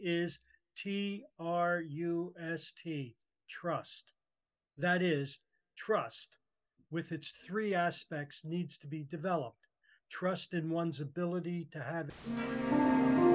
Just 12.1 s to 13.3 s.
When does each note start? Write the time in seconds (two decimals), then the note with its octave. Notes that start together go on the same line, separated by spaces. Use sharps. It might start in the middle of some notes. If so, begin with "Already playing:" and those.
12.25 C3 D#3 A#3
12.71 D4
13.18 F4